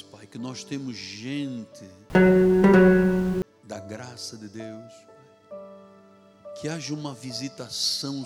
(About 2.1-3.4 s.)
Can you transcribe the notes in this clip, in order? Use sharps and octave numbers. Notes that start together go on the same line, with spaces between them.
F#3
G3
F#3